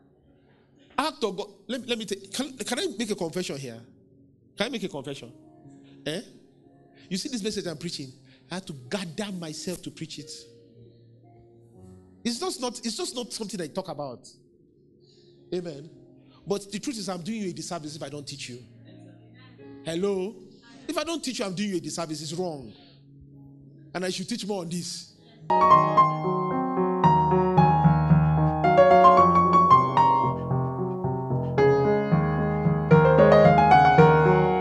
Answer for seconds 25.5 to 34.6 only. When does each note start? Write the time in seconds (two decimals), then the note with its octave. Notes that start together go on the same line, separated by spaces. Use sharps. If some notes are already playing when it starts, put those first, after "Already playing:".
Already playing: F#3 D#5 G#5 A#5
25.61 C#6
25.70 D#3 C6
25.97 D#3 C6
26.24 F#3
26.51 C4
26.77 F#3
27.04 D#2 A#5
27.31 F#3
27.57 D#2 G#5
27.84 D#2
28.10 D#2
28.37 D#3
28.64 F#3 F5
28.77 C#5
28.90 F#3 F5
29.04 C6
29.17 F2 C#6
29.35 C#6
29.44 F#3
29.53 C#6
29.70 C3 C6
29.97 C3 A#5
30.24 F1
30.51 C3
30.78 F#3
31.04 C3
31.30 F1
31.57 C#3 G#4
31.85 G#3
32.12 D#2
32.38 G#3
32.65 D#2
32.91 D#2 A#4
33.05 C5
33.18 G#3 C#5
33.32 D#5
33.45 D#2 F5
33.58 G#5
33.71 C#3 F#5
33.85 F#5
33.98 D#2 A#4
34.25 F#3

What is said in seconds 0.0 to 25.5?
Act on God. Let, let me take. Can, can I make a confession here? Can I make a confession? Eh? You see this message I'm preaching? I had to gather myself to preach it. It's just not, it's just not something I talk about. Amen. But the truth is, I'm doing you a disservice if I don't teach you. Hello? If I don't teach you, I'm doing you a disservice. It's wrong. And I should teach more on this.